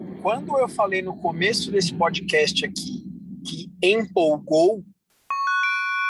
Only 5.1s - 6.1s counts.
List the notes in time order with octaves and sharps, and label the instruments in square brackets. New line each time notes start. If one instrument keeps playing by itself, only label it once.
[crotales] C#6
F#6
D7